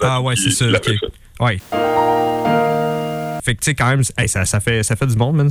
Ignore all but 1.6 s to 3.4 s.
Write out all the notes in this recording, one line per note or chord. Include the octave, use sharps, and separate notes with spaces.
A#2 A#3 D#4 F5
G5
A#5
G5
D#3 A#3 D#4 F5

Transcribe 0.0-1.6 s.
Ah ouais, c'est ça. Ok.